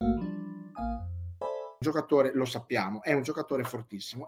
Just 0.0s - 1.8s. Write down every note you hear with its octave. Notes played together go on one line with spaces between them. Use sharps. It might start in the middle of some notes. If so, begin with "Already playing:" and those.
A1 G#2 A3 A#3 F#4 F5
E3 F3 G3 D4
A1 A#3 F5 G#5 D#6
F2
A4 C5 D5 E5 G#5 B5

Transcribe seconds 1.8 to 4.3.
giocatore, lo sappiamo, è un giocatore fortissimo